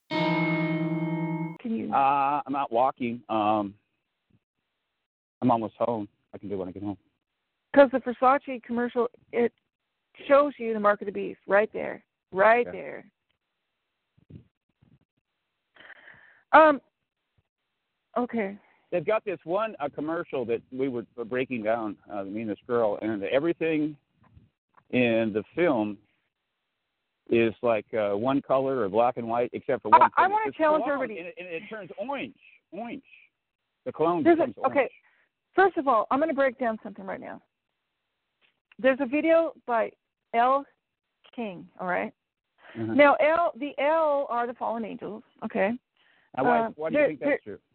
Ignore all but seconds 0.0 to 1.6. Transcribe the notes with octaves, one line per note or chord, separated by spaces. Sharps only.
E3 F3 D#4